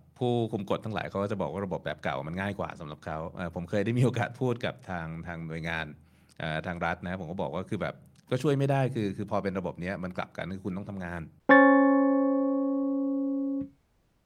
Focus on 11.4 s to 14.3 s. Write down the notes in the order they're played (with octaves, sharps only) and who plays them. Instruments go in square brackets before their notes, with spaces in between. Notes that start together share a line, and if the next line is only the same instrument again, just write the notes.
[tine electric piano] C#4 C5 C#6 A6